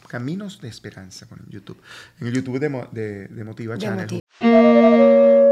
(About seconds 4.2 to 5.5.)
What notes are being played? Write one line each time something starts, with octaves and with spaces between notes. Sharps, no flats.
A#3
E5
D#5
D5
E5
D#5
C#5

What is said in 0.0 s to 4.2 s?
Caminos de Esperanza con YouTube. En el YouTube de, Mo- de, de Motiva De Channel, Motiva.